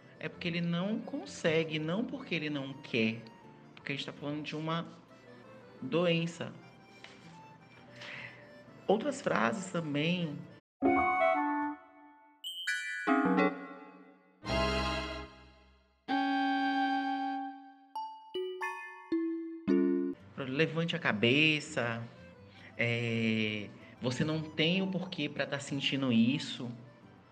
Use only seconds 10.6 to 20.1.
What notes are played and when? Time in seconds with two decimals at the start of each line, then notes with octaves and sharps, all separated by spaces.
10.82 C#4 F4 F#5
10.96 C6 C#6 D#6
11.21 E5
11.35 D4
12.44 F#7 G7
12.67 F#6 G#6 A6 B6 D7
13.07 C4 C#4 D#4 G#4
13.25 F#3
13.37 D4 G#4 A4 C#5
14.45 C2 D#4 G#4 E5 C6 F6
16.08 C#4 G5
17.95 A5
18.34 F#4 F#7
18.61 A5 A#5 C#6 A6 C7 D#7
19.12 E4
19.68 G3 C#4 F4 A4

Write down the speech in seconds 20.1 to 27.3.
levante a cabeça, é, você não tem o porquê para estar tá sentindo isso.